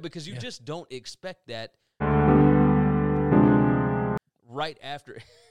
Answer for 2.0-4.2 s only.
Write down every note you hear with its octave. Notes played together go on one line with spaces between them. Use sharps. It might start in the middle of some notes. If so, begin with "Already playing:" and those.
Already playing: D2 D3 G#3
D3 G3 B3
C3 F3 G#3 D4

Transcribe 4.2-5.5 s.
right after